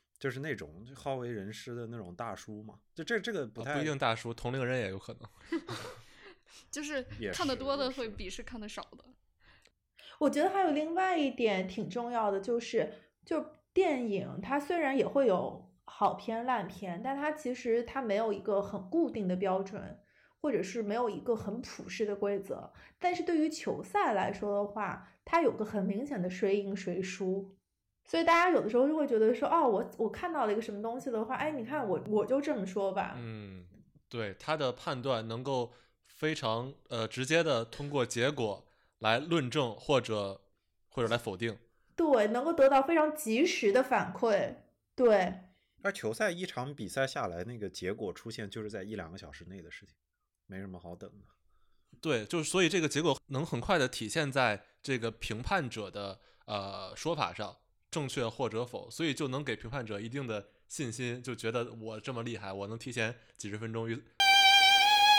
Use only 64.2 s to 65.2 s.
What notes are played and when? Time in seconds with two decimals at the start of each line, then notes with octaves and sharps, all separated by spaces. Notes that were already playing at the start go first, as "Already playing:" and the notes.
Already playing: G5
64.82 G#5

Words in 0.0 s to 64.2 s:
就是那种好为人师的那种大叔嘛，就这这个不太不一定大叔，同龄人也有可能就是 看的多的会鄙视看的少的。我觉得还有另外一点挺重要的，就是就电影它虽然也会有。好片烂片，但它其实它没有一个很固定的标准，或者是没有一个很普世的规则。但是对于球赛来说的话，它有个很明显的谁赢谁输，所以大家有的时候就会觉得说，哦，我我看到了一个什么东西的话，哎，你看我我就这么说吧。嗯，对，他的判断能够非常呃直接的通过结果来论证或者或者来否定，对，能够得到非常及时的反馈，对。而球赛一场比赛下来，那个结果出现就是在一两个小时内的事情，没什么好等的。对，就是所以这个结果能很快的体现在这个评判者的呃说法上，正确或者否，所以就能给评判者一定的信心，就觉得我这么厉害，我能提前几十分钟预